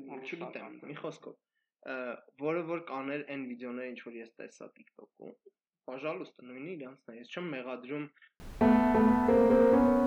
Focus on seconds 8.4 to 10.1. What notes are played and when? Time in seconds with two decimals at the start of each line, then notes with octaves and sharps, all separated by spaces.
8.61 A3 B3
8.95 A3 B3
9.28 A#3 C4
9.50 A#3 C4
9.73 B3 C#4